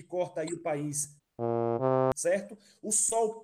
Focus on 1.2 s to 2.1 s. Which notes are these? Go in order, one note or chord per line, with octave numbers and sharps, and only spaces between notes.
A#2
C3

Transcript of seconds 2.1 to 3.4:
certo? O Sol